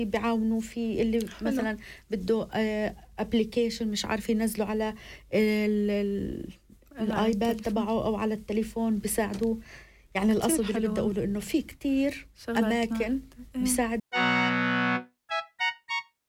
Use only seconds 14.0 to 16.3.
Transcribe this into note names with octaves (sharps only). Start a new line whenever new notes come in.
B2 F#3 B3 F#5 A#5
E5 G#5
F#5 A#5
A#5 C#6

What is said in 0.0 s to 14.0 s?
بيعاونوا فيه اللي حلو. مثلا بده application مش عارف ينزله على ال- ال- الآيباد. تبعه أو على التليفون بيساعدوه يعني القصد اللي. بدي أقوله إنه في كتير أماكن إيه. بيساعد